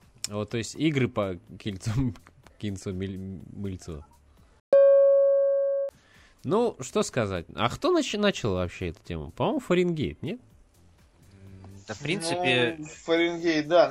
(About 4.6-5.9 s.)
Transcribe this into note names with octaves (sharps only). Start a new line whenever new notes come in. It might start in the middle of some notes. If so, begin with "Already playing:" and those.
C#5